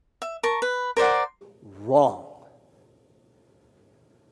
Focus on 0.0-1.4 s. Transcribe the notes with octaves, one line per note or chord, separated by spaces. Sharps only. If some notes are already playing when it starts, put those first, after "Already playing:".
E5
A#4 A5 C#6
B4
A#4 C5 D5 F#5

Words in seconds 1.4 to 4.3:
wrong.